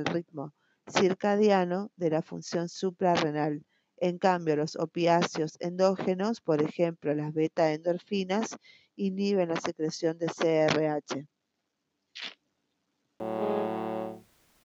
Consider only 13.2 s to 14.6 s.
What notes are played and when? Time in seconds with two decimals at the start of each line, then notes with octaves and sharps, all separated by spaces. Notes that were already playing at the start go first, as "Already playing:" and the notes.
Already playing: A2 F#3
13.38 G#3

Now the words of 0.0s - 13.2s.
ritmo circadiano de la función suprarrenal. En cambio, los opiáceos endógenos, por ejemplo las beta-endorfinas, inhiben la secreción de CRH.